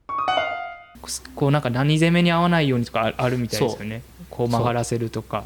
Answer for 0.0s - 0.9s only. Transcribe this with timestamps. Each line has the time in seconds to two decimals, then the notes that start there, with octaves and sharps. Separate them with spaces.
0.09 C#6
0.18 D#6
0.28 F#5
0.37 F5